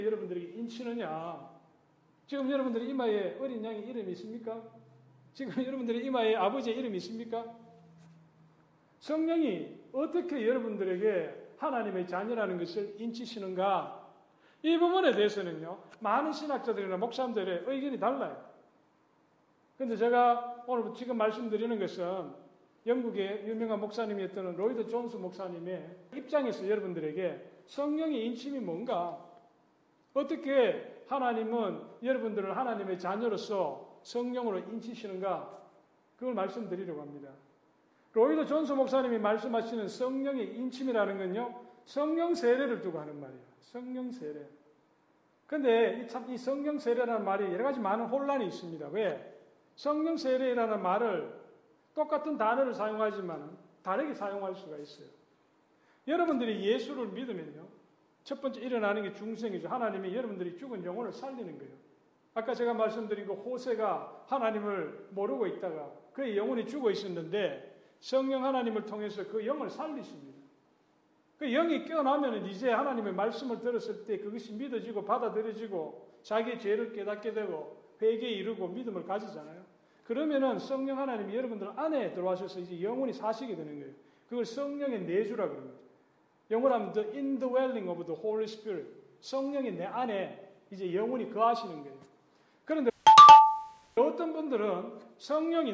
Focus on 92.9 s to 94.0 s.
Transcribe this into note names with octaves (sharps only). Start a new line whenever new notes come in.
A5
D6
A5